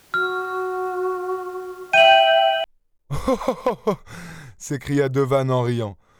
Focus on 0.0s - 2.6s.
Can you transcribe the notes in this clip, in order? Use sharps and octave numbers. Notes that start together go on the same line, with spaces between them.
F#4 F6
E5 G5 D#7 F#7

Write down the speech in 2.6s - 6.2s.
Oh, oh, oh, s'écria Devanne en riant.